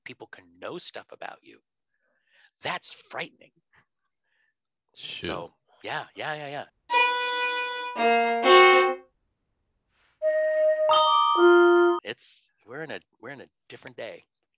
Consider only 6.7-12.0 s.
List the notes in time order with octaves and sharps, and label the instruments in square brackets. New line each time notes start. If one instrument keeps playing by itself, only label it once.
[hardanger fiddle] B4
A#3
C4 F#4
[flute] D#5
[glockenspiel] A#5 D#6 G7
[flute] D6
F4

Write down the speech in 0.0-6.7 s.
People can know stuff about you. That's frightening. Shoot. so yeah yeah yeah yeah.